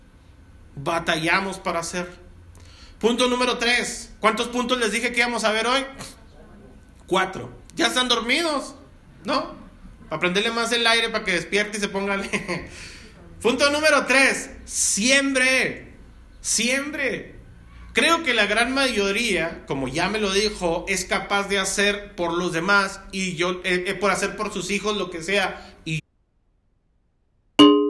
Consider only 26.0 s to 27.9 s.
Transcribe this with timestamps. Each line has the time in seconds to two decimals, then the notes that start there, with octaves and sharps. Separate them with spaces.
27.59 D4 G#4 F#7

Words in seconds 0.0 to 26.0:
Batallamos para hacer. Punto número tres. ¿Cuántos puntos les dije que íbamos a ver hoy? Cuatro. Ya están dormidos, ¿no? Para prenderle más el aire para que despierte y se ponga. Punto número tres. Siembre. Siembre. Creo que la gran mayoría, como ya me lo dijo, es capaz de hacer por los demás y yo, eh, eh, por hacer por sus hijos lo que sea, y